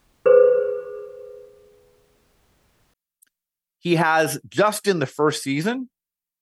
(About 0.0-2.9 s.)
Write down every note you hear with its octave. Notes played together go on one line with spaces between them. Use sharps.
G#4 B4 C5